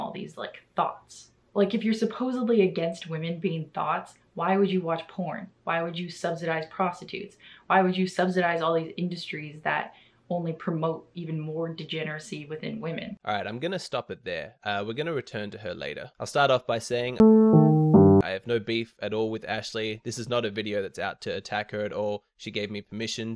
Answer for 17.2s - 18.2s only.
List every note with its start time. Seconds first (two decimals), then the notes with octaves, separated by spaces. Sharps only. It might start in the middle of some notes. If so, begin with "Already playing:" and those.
Already playing: A3
17.53 D#3
17.94 G2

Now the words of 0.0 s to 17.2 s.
all these like thoughts. Like if you're supposedly against women being thoughts, why would you watch porn? Why would you subsidize prostitutes? Why would you subsidize all these industries that only promote even more degeneracy within women. All right, I'm going to stop it there. Uh, we're going to return to her later. I'll start off by saying